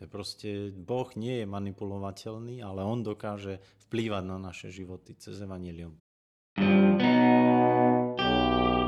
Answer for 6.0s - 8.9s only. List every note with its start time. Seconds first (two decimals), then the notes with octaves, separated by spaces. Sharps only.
6.58 G2 F3 G3
7.00 B2 B3 D#4
8.19 B1 G4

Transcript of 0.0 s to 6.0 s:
Proste Boh nie je manipulovateľný, ale On dokáže vplývať na naše životy cez Evangelium.